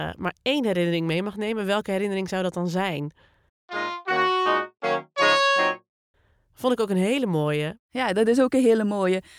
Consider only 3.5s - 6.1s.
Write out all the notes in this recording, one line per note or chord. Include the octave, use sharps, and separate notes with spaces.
A#2 G#3 D#4 F4
D#3 A#3 C#4 F#4
A#2 G#3 D#4
D#3 F#3 A#3 C#4
C#3 F3 G#3 D#4 C#5
A#2 F#3 C4 D#4